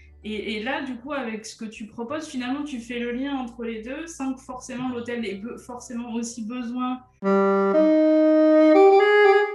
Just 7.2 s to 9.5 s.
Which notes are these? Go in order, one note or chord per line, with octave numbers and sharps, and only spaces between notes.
G3
D#4
G4
G4
G#4
G4
G#4